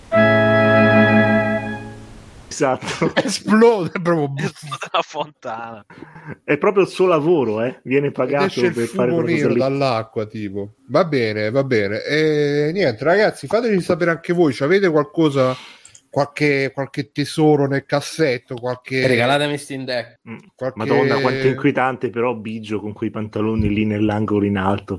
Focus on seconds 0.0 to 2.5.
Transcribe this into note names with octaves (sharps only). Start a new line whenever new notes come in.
A2 C#3 E5 G#5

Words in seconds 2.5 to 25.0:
Esatto, Esplode proprio. la fontana. è proprio il suo lavoro, eh. viene pagato per fare nero dall'acqua, tipo. Va bene, va bene. E niente, ragazzi, fateci sapere anche voi. ci Avete qualcosa qualche, qualche tesoro nel cassetto, qualche... Regalatemi Steam Deck. Mm. qualche... Madonna, quanto è inquietante, però Biggio con quei pantaloni lì nell'angolo in alto.